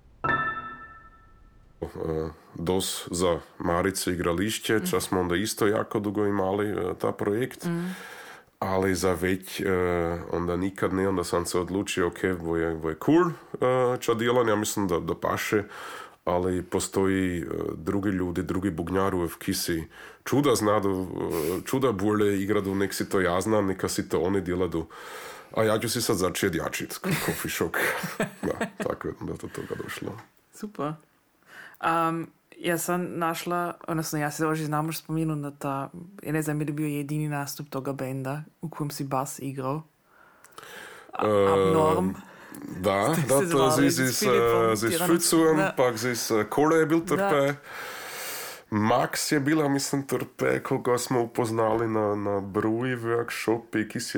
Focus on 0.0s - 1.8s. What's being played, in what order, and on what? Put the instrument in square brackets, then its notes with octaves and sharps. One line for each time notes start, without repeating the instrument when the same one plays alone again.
[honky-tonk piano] E6 A6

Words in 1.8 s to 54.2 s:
e, dos za Marice igrališće, ča smo onda isto jako dugo imali e, ta projekt. Ali za već e, onda nikad ne, onda sam se odlučio, ok, bo je, bo je cool ča djelan, ja mislim da, da paše, ali postoji drugi ljudi, drugi bugnjaru, ki si čuda znadu, čuda bolje igradu, nek si to ja znam, neka si to oni djeladu. A ja ću si sad začet jačit, coffee shop. da, tako je da do toga došlo. Super. Um, jaz sem našla, odnosno jaz se že znam spominjati na ta, ne znam, je bil edini nastup toga benda, v kojem si bas igral. A- Abnorm. Da, da se to zvali z, s z, Filipom z, z Tiranom. Fricujem, Da. pak z Kole je bil trpe. Max je bila, mislim, trpe, koga smo upoznali na, na Bruji workshopi, ki si